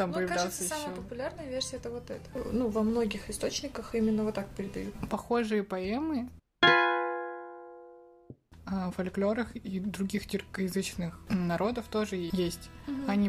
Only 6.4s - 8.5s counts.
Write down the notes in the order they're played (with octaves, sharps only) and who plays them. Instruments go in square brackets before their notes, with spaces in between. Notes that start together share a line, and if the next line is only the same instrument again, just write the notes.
[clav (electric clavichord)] F4 [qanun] B4 G#5